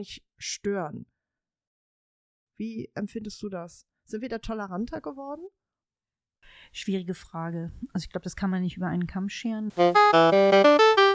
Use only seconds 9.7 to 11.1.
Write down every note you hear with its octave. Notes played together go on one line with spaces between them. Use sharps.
F3
G#4
E3
G3
G3
D4
A4
G4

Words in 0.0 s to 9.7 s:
nicht stören. Wie empfindest du das? Sind wir da toleranter geworden? Schwierige Frage. Also ich glaube, das kann man nicht über einen Kamm scheren.